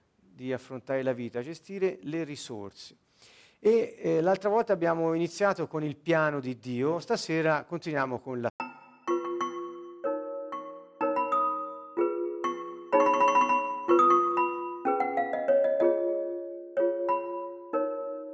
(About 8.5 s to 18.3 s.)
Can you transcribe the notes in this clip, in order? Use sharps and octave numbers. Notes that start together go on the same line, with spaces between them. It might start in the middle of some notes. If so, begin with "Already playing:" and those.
A#5
F4 B4 C#6
C#6
C#6
D#4 A#4 C#5
C#6
D#4 A#4 C#5 A#5
B5
D#6
F4 G#4 B4
C#6
D#4 G#4 C#5 B5
C#6
B5
C#6
B5
C#6
B5
C#6
B5
F4 B4 C#6
D#6
C#6
B5
C#4 G#4 B4
F#5
F5
D#5
C#5
D#5
F4 G#4 C#5 D#5
F4 G#4 C#5
B5
D#4 A#4 C#5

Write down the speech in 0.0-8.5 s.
di affrontare la vita, gestire le risorse. E eh, l'altra volta abbiamo iniziato con il piano di Dio, stasera continuiamo con la